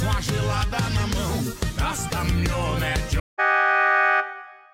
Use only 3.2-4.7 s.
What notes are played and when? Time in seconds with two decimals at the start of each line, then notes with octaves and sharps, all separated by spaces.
3.39 G4 D#5 F#5 G#5